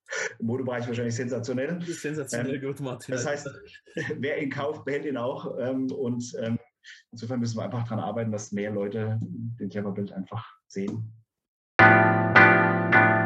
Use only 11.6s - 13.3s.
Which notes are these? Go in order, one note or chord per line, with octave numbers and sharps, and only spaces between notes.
A2 F3 B3 D4 G4
A2 F3 B3 D4 G4
A2 F3 B3 D4 G4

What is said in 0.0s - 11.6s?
Im Modebereich wahrscheinlich sensationell. Sensationell ähm, gut, Martin. Das heißt, wer ihn kauft, behält ihn auch. Ähm, und ähm, insofern müssen wir einfach daran arbeiten, dass mehr Leute den Cleverbild einfach sehen